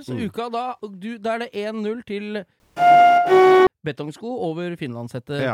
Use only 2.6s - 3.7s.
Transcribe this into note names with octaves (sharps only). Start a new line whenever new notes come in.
F5
F#4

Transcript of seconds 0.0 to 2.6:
Så Mm. uka da du, Da er det 1-0 til